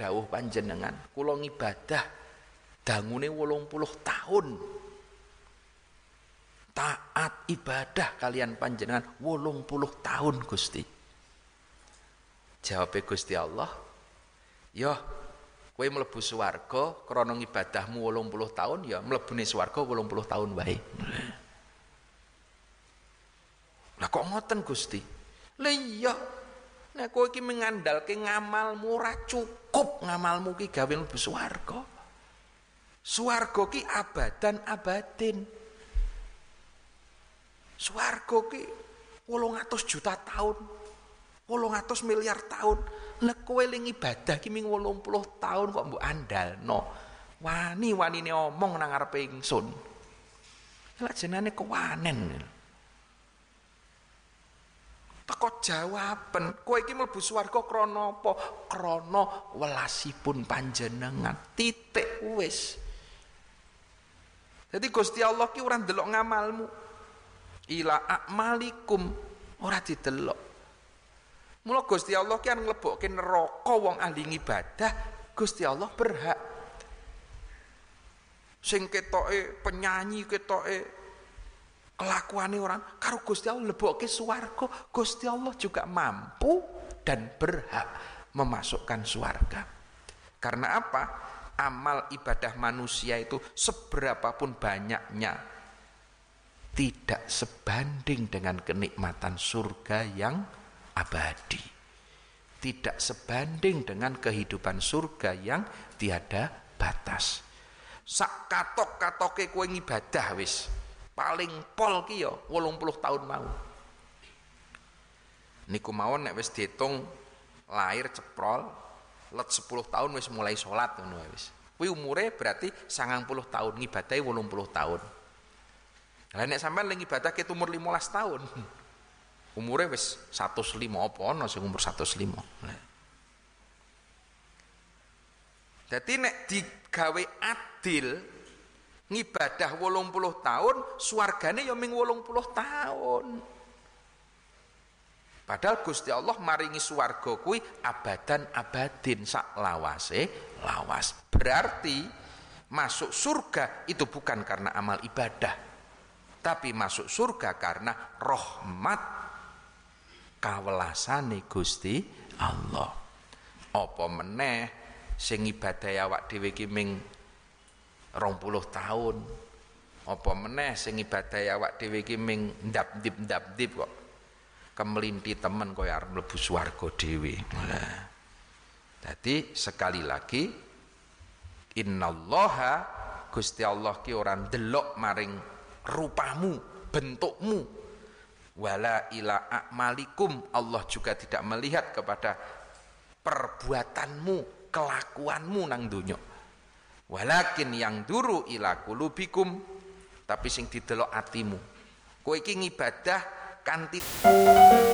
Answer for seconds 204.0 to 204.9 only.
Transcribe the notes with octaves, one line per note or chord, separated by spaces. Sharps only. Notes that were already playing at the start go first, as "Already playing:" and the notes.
G3 F5
F5
F#5
A#3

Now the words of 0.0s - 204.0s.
dawuh panjenengan kula ngibadah dangune 80 tahun taat ibadah kalian panjenengan 80 tahun Gusti jawab Gusti Allah ya Kowe mlebu swarga krana ibadahmu 80 tahun ya mlebune swarga 80 tahun wae. Lah kok ngoten Gusti? Iya. Nek kowe iki mengandalke ngamalmu ora cukup ngamalmu ki gawe mlebu swarga. Swarga ki abadan abadin. Swarga ki 800 juta tahun. 800 miliar tahun. Nek kowe ling ibadah ki ming 80 tahun kok mbok andalno. Wani-wanine omong nang ngarepe ingsun. Lah jenenge kewanen. Teko jawaben, kowe iki mlebu swarga krana apa? Krana welasipun panjenengan. Titik wis. Jadi Gusti Allah ki ora ndelok ngamalmu. Ila akmalikum ora didelok. Mula Gusti Allah ki nglebokke neraka wong ahli ibadah, Gusti Allah berhak. Sing ketoke penyanyi, ketoke kelakuane orang karo Gusti Allah lebokke swarga, Gusti Allah juga mampu dan berhak memasukkan swarga. Karena apa? Amal ibadah manusia itu seberapapun banyaknya tidak sebanding dengan kenikmatan surga yang abadi. Tidak sebanding dengan kehidupan surga yang tiada batas. Sak katok-katoke kowe ngibadah wis paling pol ki ya 80 tahun mau. Niku mawon nek wis diitung lahir ceprol let 10 tahun wis mulai sholat ngono wis. Kuwi umure berarti 90 tahun ngibadahi 80 tahun lah nek sampean lagi ke umur 15 tahun umure wis 105 apa ana sing umur 105 Jadi nek digawe adil ngibadah 80 tahun, swargane ya ming 80 tahun. Padahal Gusti Allah maringi swarga kuwi abadan abadin sak lawase lawas. Berarti masuk surga itu bukan karena amal ibadah, tapi masuk surga karena rahmat kawelasane Gusti Allah. Apa meneh sing ibadah awak dhewe ki ming 20 tahun. Apa meneh sing ibadah awak dhewe ki ming ndap-ndip-ndap-ndip kok. Kemelinti temen kaya arep mlebu swarga dhewe. Nah. Sekali lagi innallaha Gusti Allah ki ora ndelok maring rupamu, bentukmu, wala ila a'malikum. Allah juga tidak melihat kepada perbuatanmu kelakuanmu nang dunya. Walakin yang duru ila kulubikum tapi sing didelok atimu. Kowe iki ngibadah kanthi